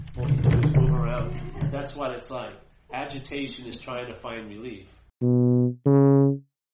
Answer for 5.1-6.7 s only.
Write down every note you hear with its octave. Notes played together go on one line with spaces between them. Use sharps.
B2
C#3